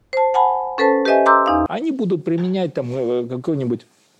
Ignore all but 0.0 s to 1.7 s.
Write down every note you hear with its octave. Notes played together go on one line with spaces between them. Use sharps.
C5 A5
F#5 G#5 A5 B5
C#4 A4 B4 C5 A5
G4 B4 C5 D#5 E5 G#5
A#5 C6 D6 E6 G6
E2 D#4 F5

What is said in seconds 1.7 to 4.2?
Они будут применять там э, какой-нибудь